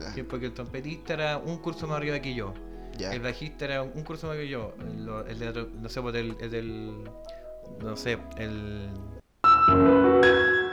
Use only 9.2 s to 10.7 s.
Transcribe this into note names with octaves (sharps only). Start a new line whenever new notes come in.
E6
F#1
B4
F#4
G#6